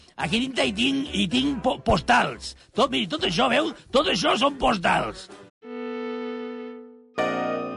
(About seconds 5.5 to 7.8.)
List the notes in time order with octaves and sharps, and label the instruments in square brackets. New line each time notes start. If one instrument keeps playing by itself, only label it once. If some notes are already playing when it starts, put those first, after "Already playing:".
[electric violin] B3 A4
[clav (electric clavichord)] A#1 D5 [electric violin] C4 D#6 [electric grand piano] A#4 D#5 F#5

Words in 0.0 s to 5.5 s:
aquí dintre hi tinc, hi tinc po postals. Tot, mire, tot això, veu, tot això són postals.